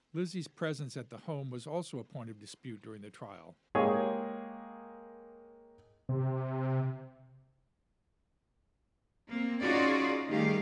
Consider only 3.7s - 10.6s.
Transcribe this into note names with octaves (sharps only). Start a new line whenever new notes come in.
G#3 A#3 G4 G#4 C#5
C3
A#3 C4
C#4 D#4 F4 F#4 G#4 D5
D#3 G3 A3 G4 G#4 F5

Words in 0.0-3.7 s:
Lizzie's presence at the home was also a point of dispute during the trial.